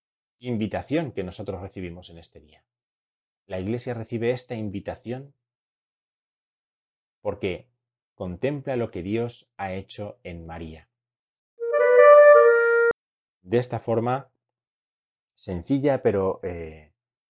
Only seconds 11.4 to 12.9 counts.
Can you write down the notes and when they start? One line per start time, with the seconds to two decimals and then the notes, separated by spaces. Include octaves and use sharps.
11.60 A#4
11.72 D5
11.79 B4
11.98 D5
12.16 D5
12.35 A#4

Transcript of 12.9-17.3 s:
De esta forma, sencilla pero eh,